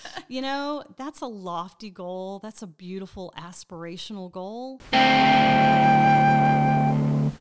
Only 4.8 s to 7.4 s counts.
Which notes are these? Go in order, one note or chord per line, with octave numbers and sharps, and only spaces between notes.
D2 C4 G5